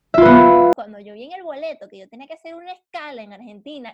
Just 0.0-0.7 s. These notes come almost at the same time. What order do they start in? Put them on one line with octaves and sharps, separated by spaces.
E5 F4 B4 B3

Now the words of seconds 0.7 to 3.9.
Cuando yo vi en el boleto que yo tenía que hacer una escala en Argentina